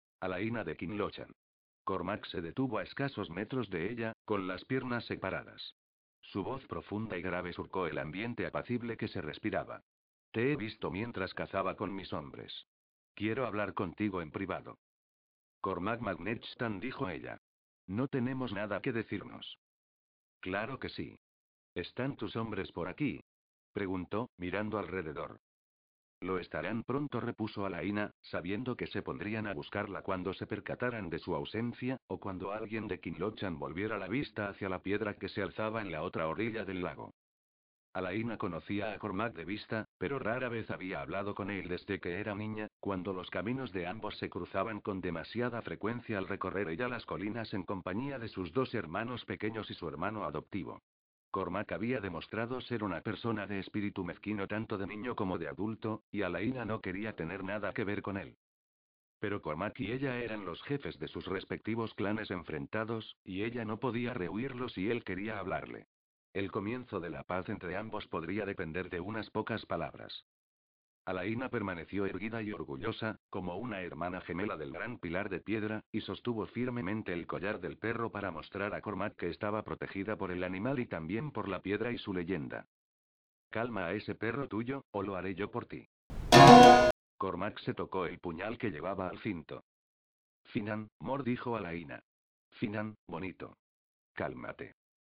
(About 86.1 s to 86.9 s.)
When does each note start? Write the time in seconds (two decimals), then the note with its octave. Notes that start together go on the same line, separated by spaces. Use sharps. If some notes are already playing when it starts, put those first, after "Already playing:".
86.32 F2 C#3 E3 F4
86.47 B3
86.63 G#3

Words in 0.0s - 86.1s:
Alaina de Kinlochan. Cormac se detuvo a escasos metros de ella, con las piernas separadas. Su voz profunda y grave surcó el ambiente apacible que se respiraba. Te he visto mientras cazaba con mis hombres. Quiero hablar contigo en privado. Cormac Magnetstan dijo ella. No tenemos nada que decirnos. Claro que sí. ¿Están tus hombres por aquí? preguntó, mirando alrededor. Lo estarán pronto, repuso Alaina, sabiendo que se pondrían a buscarla cuando se percataran de su ausencia, o cuando alguien de Kinlochan volviera la vista hacia la piedra que se alzaba en la otra orilla del lago. Alaina conocía a Cormac de vista, pero rara vez había hablado con él desde que era niña, cuando los caminos de ambos se cruzaban con demasiada frecuencia al recorrer ella las colinas en compañía de sus dos hermanos pequeños y su hermano adoptivo. Cormac había demostrado ser una persona de espíritu mezquino tanto de niño como de adulto, y Alaina no quería tener nada que ver con él. Pero Cormac y ella eran los jefes de sus respectivos clanes enfrentados, y ella no podía rehuirlo si él quería hablarle. El comienzo de la paz entre ambos podría depender de unas pocas palabras. Alaina permaneció erguida y orgullosa, como una hermana gemela del gran pilar de piedra, y sostuvo firmemente el collar del perro para mostrar a Cormac que estaba protegida por el animal y también por la piedra y su leyenda. Calma a ese perro tuyo, o lo haré yo por ti.